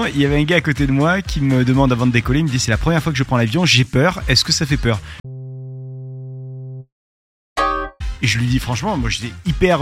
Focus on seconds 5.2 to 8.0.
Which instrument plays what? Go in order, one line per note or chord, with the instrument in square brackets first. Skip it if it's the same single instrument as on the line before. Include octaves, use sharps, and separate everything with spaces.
[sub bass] C3
[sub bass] F1 [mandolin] D#4 G4 C#5